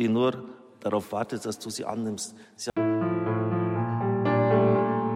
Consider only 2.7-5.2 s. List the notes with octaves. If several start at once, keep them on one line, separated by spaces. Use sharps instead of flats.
A2 E4
F3
A2
F3
A#2
G3
A#2 D4
G3 A3
A#2